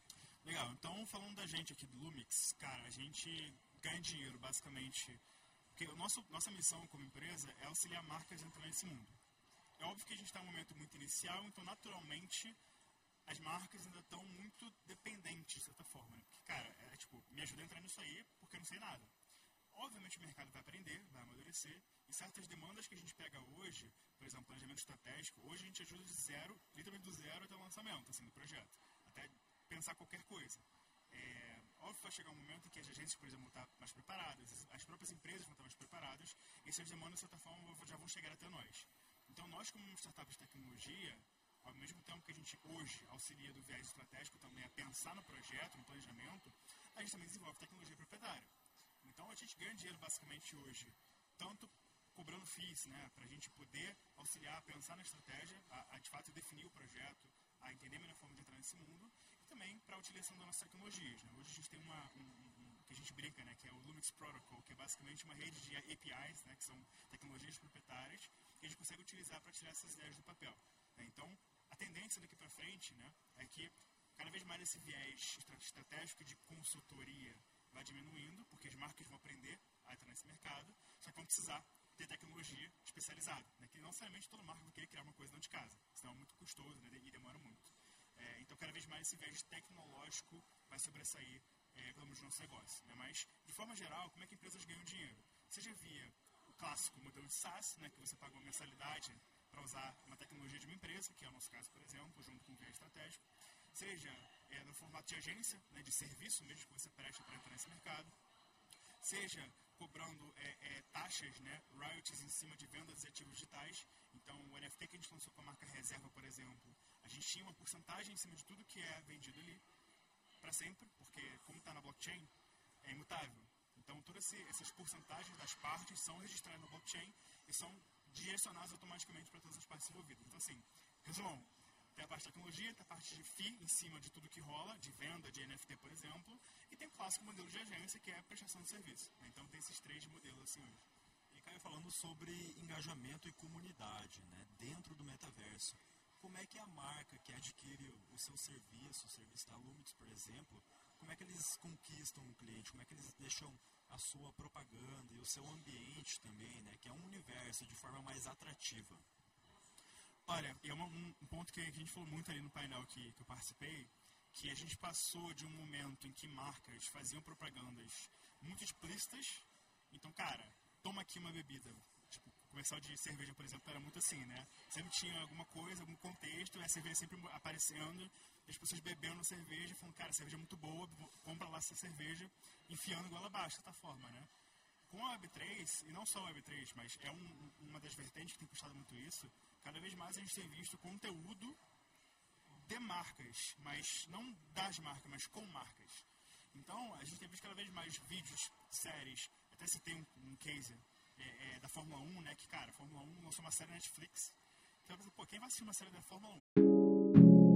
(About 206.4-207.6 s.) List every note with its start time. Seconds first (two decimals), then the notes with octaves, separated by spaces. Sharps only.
206.57 G3 C#4 E4 G#4
207.14 C3 F3 G#3 C#4